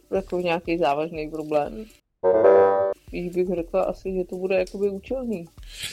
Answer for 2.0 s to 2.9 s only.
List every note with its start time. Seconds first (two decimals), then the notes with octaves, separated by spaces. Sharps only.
2.24 F#2
2.34 A2
2.43 G2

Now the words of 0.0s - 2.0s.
jako nějaký závažný problém.